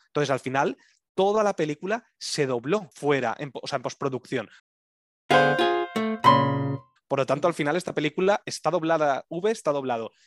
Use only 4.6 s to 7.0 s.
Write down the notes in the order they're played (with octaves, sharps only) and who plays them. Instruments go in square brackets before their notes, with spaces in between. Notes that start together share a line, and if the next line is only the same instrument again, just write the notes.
[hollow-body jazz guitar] D3 B3 G#4 [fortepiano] C5 F5
[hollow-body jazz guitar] F4 G#4
A3
[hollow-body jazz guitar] A#2 C#3 [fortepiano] B5 C6